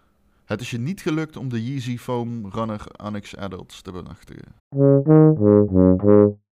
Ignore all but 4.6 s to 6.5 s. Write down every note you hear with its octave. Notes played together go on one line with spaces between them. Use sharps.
C#3
D#3
G#2
F#2
G#2